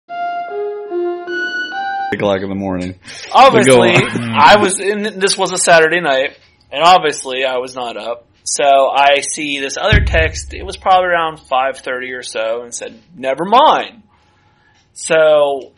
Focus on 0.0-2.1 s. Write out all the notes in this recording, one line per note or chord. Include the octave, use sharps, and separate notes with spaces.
F5
G#4
F4
F#6
G5